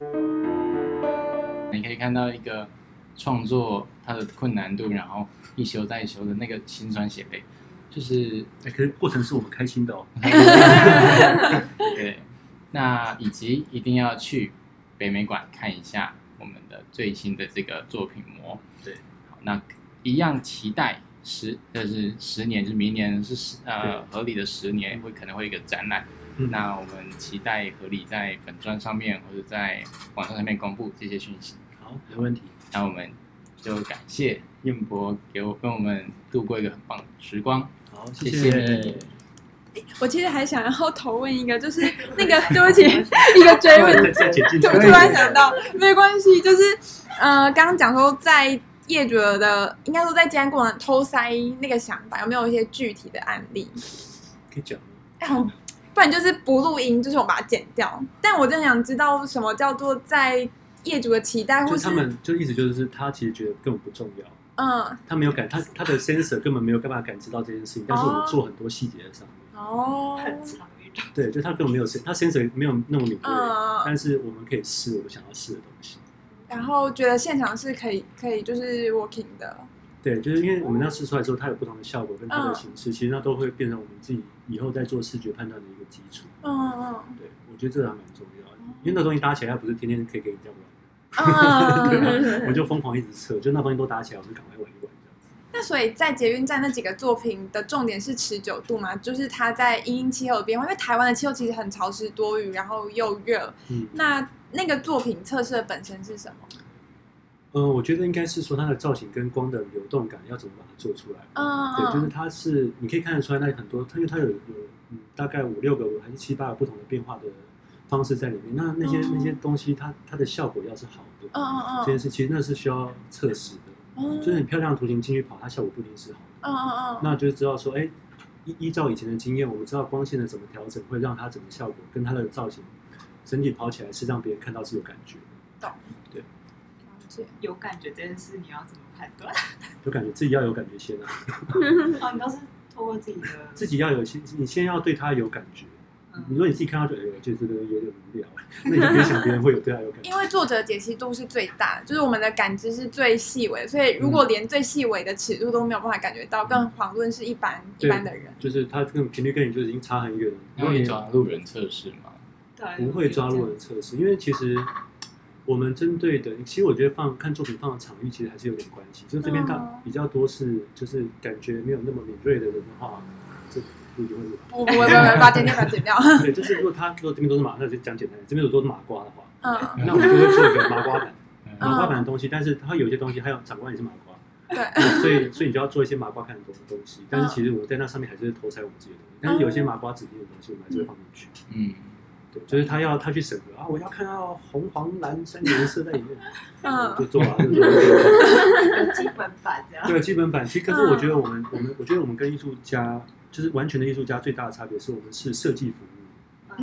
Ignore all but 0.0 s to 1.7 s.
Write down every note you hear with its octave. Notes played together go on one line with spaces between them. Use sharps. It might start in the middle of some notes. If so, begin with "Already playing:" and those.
Already playing: D3
D#4
F2
D3
D4
D4